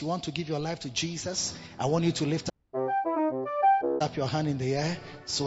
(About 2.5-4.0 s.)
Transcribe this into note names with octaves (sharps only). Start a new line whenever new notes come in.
C3
G5
E4
D#4
C3
D5
G5
C#2